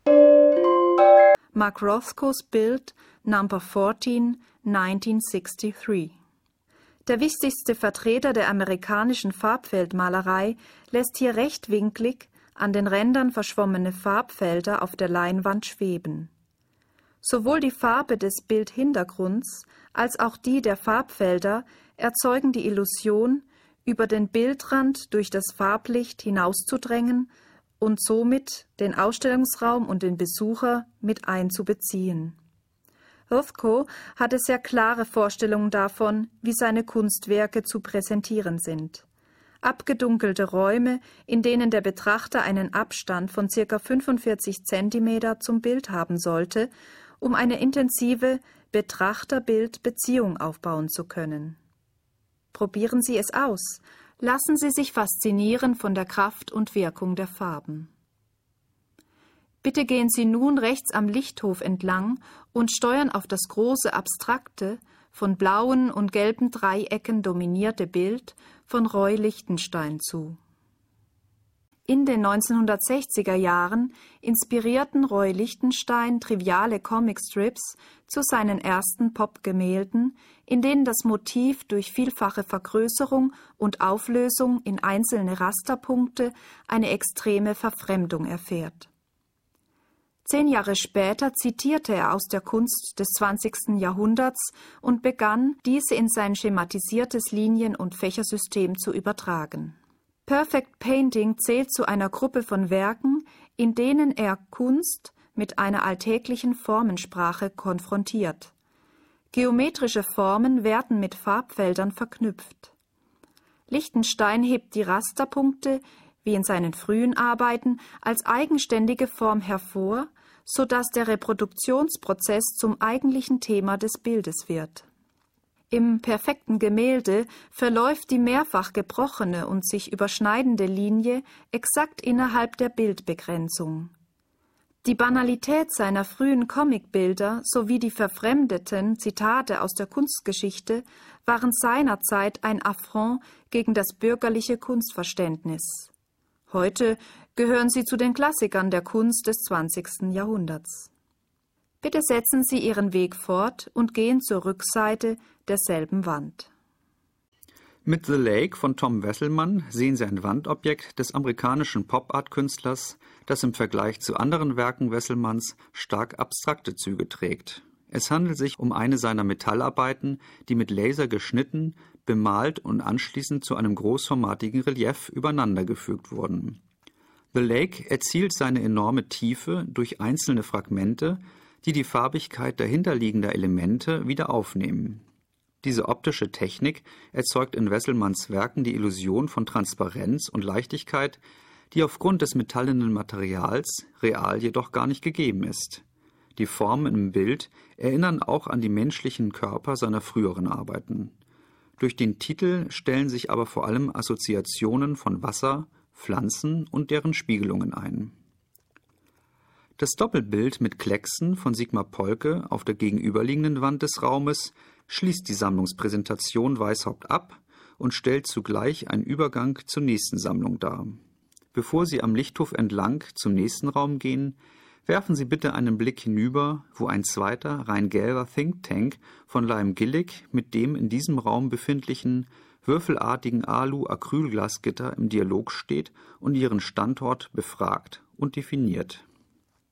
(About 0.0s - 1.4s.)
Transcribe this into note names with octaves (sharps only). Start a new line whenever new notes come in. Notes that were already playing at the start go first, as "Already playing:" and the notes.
D4 C5 D5
F4 C5
C6
D5 G5 E6
G#6 C7